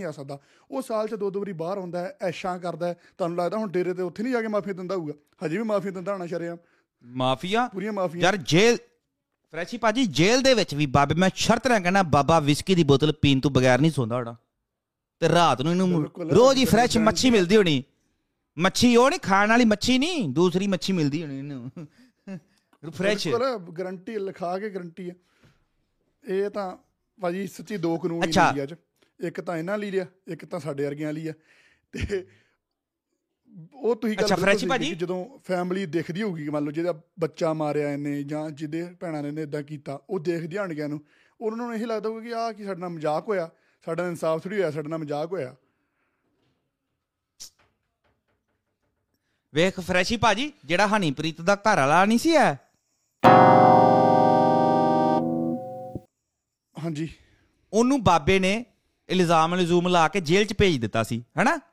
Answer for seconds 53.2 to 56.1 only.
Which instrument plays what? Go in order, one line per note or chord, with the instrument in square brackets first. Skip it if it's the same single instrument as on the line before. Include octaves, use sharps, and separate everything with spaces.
[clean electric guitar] E2 [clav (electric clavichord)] A#2 C#3 F#3 [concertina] D#4 G4 [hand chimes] C5 F#5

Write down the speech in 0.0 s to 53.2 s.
ਆ ਸਕਦਾ। ਉਹ ਸਾਲ 'ਚ ਦੋ ਦੋ ਵਾਰੀ ਬਾਹਰ ਆਉਂਦਾ ਹੈ ਐਸ਼ਾਂ ਕਰਦਾ ਹੈ। ਤੁਹਾਨੂੰ ਲੱਗਦਾ ਹੁਣ ਡੇਰੇ ਤੇ ਉੱਥੇ ਨਹੀਂ ਜਾ ਕੇ ਮਾਫੀ ਦਿੰਦਾ ਹੋਊਗਾ? ਹਜੇ ਵੀ ਮਾਫੀ ਦਿੰਦਾ ਹੋਣਾ ਸ਼ਰਿਆਮ। ਮਾਫੀਆ? ਪੂਰੀਆਂ ਮਾਫੀਆਂ। ਯਾਰ ਜੇਲ੍ਹ ਫਰੈਸ਼ੀ ਭਾਜੀ ਜੇਲ੍ਹ ਦੇ ਵਿੱਚ ਵੀ ਬਾਬੇ ਮੈਂ ਸ਼ਰਤ ਨਾਲ ਕਹਿਣਾ ਬਾਬਾ ਵਿਸਕੀ ਦੀ ਬੋਤਲ ਪੀਣ ਤੋਂ ਬਗੈਰ ਨਹੀਂ ਸੌਂਦਾ ਹੋਣਾ ਤੇ ਰਾਤ ਨੂੰ ਇਹਨੂੰ। ਰੋਜ਼ ਹੀ ਫਰੈਸ਼ ਮੱਛੀ ਮਿਲਦੀ ਹੋਣੀ। ਮੱਛੀ ਉਹ ਨਹੀਂ ਖਾਣ ਵਾਲੀ ਮੱਛੀ ਨਹੀਂ ਦੂਸਰੀ ਮੱਛੀ ਮਿਲਦੀ ਹੋਣੀ ਇਹਨੂੰ। ਫਰੈਸ਼। ਗਾਰੰਟੀ ਲਿਖਾ ਕੇ ਗਾਰੰਟੀ ਹੈ ਇਹ ਤਾਂ ਭਾਜੀ ਸੱਚੀ ਦੋ ਕਾਨੂੰਨ। ਇੰਡੀਆ 'ਚ ਇੱਕ ਤਾਂ ਇਹਨਾਂ ਲਈ ਆ ਇੱਕ ਤਾਂ ਸਾਡੇ ਵਰਗਿਆਂ ਲਈ ਆ। ਤੇ ਉਹ ਤੁਸੀਂ ਗੱਲ ਸਹੀ ਭਾਜੀ। ਜਦੋਂ ਫੈਮਿਲੀ ਦੇਖਦੀ ਹੋਊਗੀ ਮੰਨ ਲਓ ਜਿਹਦਾ ਬੱਚਾ ਮਾਰਿਆ ਇਹਨੇ ਜਾਂ ਜਿਹਦੇ ਭੈਣਾਂ ਨੇ ਇਦਾਂ ਕੀਤਾ ਉਹ ਦੇਖਦੀ ਹੋਣਗੀਆਂ ਨੂੰ ਉਹਨਾਂ ਨੂੰ ਇਹ ਲੱਗਦਾ ਹੋਊਗਾ ਕਿ ਆਹ ਕੀ ਸਾਡੇ ਮਜ਼ਾਕ ਹੋਇਆ ਸਾਡਾ ਇਨਸਾਫ ਥੋੜੀ ਹੋਇਆ ਸਾਡੇ ਨਾਲ ਮਜ਼ਾਕ ਹੋਇਆ। ਵੇਖ ਫਰੈਸ਼ੀ ਭਾਜੀ ਜਿਹੜਾ ਹਨੀਪ੍ਰੀਤ ਦਾ ਘਰ ਵਾਲਾ ਨਹੀਂ ਸੀ ਐ